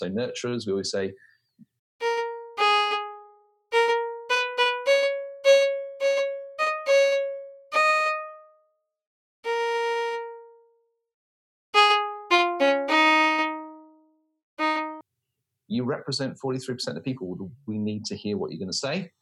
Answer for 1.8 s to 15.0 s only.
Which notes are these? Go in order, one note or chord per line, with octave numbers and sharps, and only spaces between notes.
A#4
G#4
A#4
B4
B4
C#5
C#5
C#5
D#5
C#5
D#5
A#4
G#4
F4
C#4
D#4
D#4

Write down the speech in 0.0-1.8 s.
So, nurturers, we always say,